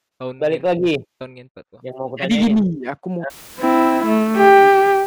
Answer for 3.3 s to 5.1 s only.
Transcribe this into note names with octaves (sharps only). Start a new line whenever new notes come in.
C4 E4
A3
G4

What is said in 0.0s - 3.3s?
Tahun balik ngen- lagi. Tahun ngentot tuh. Yang mau Jadi gini, aku mau Ah.